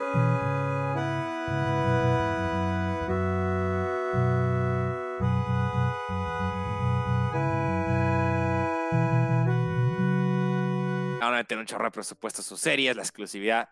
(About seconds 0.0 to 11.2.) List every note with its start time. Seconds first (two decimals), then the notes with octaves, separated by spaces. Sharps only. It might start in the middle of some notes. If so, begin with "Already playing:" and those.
Already playing: C#4 G#4 B4 G#5
0.14 B2 E3
0.41 G#2 C#3
0.94 B3 E4 B4 F#5
1.48 G#2 C#3
1.64 G#2 C#3
1.83 F#2 B2
2.00 F#2 B2
2.19 E2 G#2
2.36 F#2
2.44 E2
2.52 F#2
3.00 E2
3.07 F#2 B3 F#4 E5
4.13 F#2 B2
5.20 F#2 B2 G#4 B4 F#5
5.46 F#2 B2
5.73 F#2 B2
6.09 F#2
6.26 E2
6.39 F#2
6.52 F#2
6.65 E2 G#2
6.78 F#2 B2
7.05 F#2 B2
7.32 G#2 C#3 E4 B4 G#5
7.49 G#2 C#3
7.67 F#2
7.86 F#2 B2
8.92 B2 E3
9.10 B2 E3
9.27 B2 E3
9.45 F#4 B4 F#5
9.67 G#2
9.74 B2
9.82 C#3
9.90 E3
9.98 C#3 F#3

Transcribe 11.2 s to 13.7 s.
van a meter un chorro de presupuesto sus series, la exclusividad,